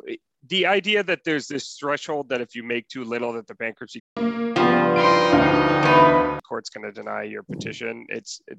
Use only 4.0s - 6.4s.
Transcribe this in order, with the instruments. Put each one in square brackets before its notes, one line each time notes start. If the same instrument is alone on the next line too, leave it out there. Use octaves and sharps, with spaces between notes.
[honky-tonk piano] A#3
[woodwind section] G2 [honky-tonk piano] C#3 B3 [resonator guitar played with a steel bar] F3
[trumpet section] D#4 E4 C6 [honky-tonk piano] D7
[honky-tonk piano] D2 D3 F5 [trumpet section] D#4
[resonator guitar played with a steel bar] E2 B4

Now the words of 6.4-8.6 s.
court's going to deny your petition, it's